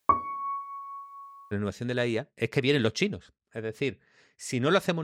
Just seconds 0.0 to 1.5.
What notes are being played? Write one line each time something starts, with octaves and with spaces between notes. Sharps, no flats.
C#6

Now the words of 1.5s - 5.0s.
la innovación de la IA es que vienen los chinos. Es decir, si no lo hacemos